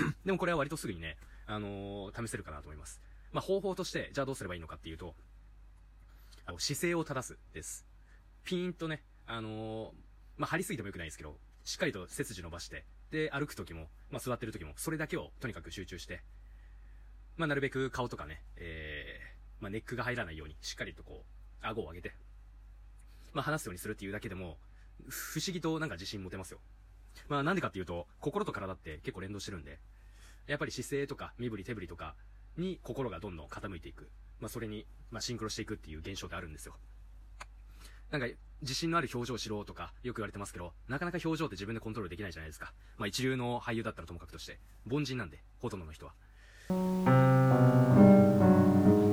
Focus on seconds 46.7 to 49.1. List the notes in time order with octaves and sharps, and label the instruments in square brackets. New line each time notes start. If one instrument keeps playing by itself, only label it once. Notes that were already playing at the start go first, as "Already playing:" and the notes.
Already playing: [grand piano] F#3
C3
B2
G2
[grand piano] G#2 [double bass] G3
[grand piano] G2 [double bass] F#3
[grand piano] G#2